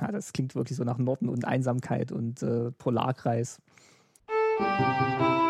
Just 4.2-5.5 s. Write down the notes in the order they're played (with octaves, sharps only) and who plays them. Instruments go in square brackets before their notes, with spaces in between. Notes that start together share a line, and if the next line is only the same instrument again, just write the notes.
[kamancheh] A4
[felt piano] G3 [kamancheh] G4
[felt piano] C3
C3
[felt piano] C3 [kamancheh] E4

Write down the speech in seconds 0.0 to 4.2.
das klingt wirklich so nach Norden und Einsamkeit und äh, Polarkreis.